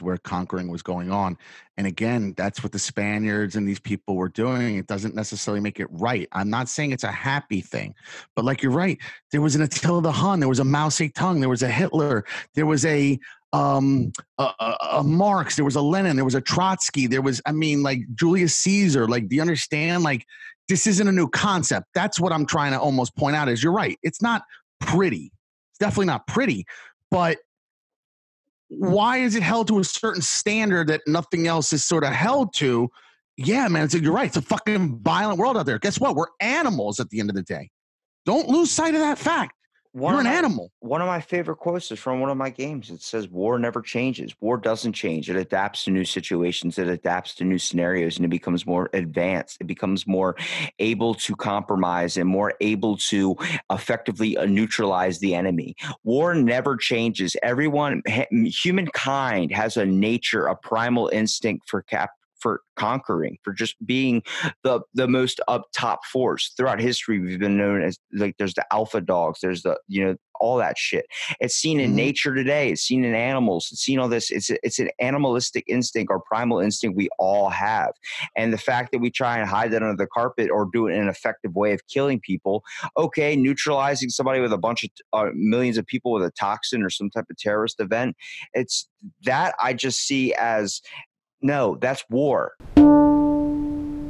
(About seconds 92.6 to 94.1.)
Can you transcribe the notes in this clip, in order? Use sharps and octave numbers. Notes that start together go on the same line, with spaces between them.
D4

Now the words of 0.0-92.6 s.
where conquering was going on. And again, that's what the Spaniards and these people were doing. It doesn't necessarily make it right. I'm not saying it's a happy thing, but like you're right, there was an Attila the Hun, there was a Mao Zedong, there was a Hitler, there was a um a, a, a Marx, there was a Lenin, there was a Trotsky, there was I mean like Julius Caesar. Like, do you understand? Like, this isn't a new concept. That's what I'm trying to almost point out. Is you're right. It's not pretty. Definitely not pretty, but why is it held to a certain standard that nothing else is sort of held to? Yeah, man, it's, you're right. It's a fucking violent world out there. Guess what? We're animals at the end of the day. Don't lose sight of that fact. One you're an my- animal. One of my favorite quotes is from one of my games. It says, War never changes. War doesn't change. It adapts to new situations, it adapts to new scenarios, and it becomes more advanced. It becomes more able to compromise and more able to effectively uh, neutralize the enemy. War never changes. Everyone, humankind has a nature, a primal instinct for cap. For conquering, for just being the the most up top force throughout history, we've been known as like there's the alpha dogs, there's the you know all that shit. It's seen in Mhm. nature today. It's seen in animals. It's seen all this. It's it's an animalistic instinct or primal instinct we all have. And the fact that we try and hide that under the carpet or do it in an effective way of killing people, okay, neutralizing somebody with a bunch of uh, millions of people with a toxin or some type of terrorist event, it's that I just see as no, that's war.